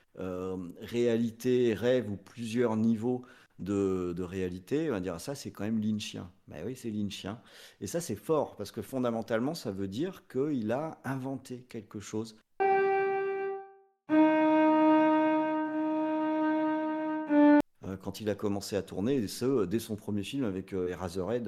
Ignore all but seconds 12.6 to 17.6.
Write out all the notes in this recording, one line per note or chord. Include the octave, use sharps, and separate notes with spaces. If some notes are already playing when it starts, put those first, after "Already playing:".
Already playing: G4
D#4
D#4
D4